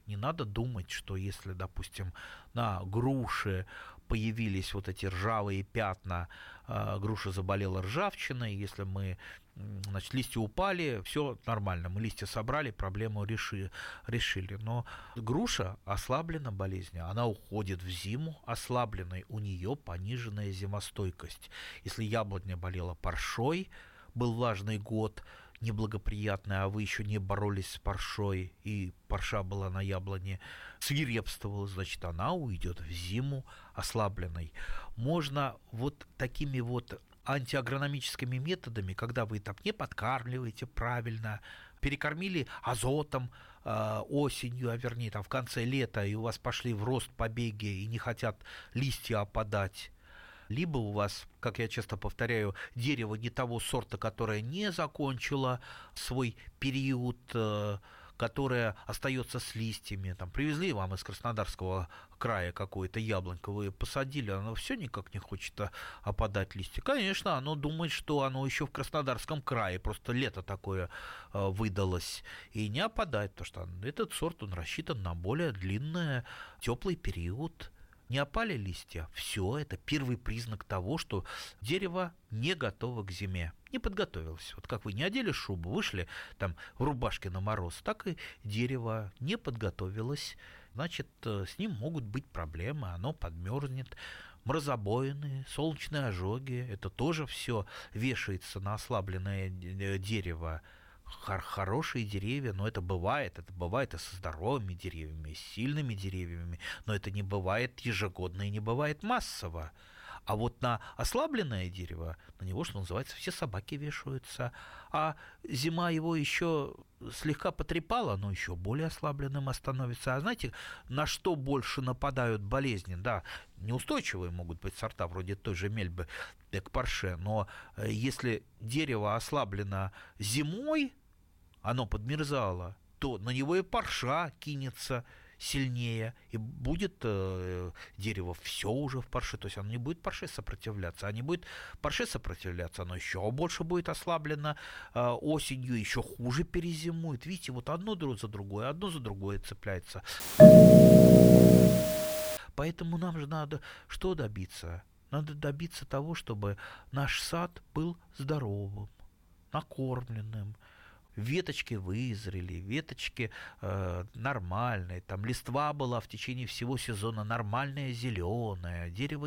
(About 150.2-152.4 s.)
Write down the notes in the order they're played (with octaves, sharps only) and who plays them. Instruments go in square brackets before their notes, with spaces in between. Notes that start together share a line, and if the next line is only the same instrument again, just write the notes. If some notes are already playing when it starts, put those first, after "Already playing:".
[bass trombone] B1 [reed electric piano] D3 F3 A3 [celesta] D#5